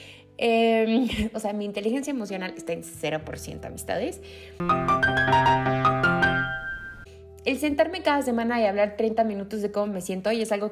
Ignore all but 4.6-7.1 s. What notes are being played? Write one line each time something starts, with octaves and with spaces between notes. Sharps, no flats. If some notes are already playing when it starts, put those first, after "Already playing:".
Already playing: F3
C3 D#6
C3 D6
G6
C3
G#6
C3
A#5
C3 A#5
C3
C3 D#6
F3 F6
C3 G6